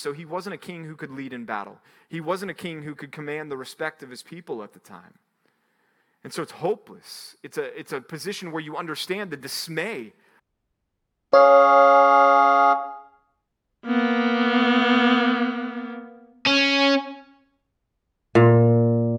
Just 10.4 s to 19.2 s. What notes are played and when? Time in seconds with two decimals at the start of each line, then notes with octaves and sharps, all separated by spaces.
11.33 C#4 G#4 C#5 F5
13.86 A#3 B3
16.46 C#4
18.35 A#2